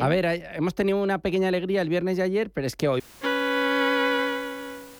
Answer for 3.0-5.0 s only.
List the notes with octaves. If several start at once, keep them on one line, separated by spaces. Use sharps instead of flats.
C#4 B4